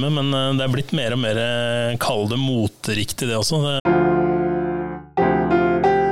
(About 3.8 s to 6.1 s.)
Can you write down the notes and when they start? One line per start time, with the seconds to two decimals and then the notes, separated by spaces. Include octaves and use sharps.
3.85 D2 D3 F3 F4
5.17 D2 C3 F3 G4
5.51 F4
5.84 G4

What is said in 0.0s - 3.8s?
med, men eh, det er blitt mer og mer, eh, kall det moteriktig det også.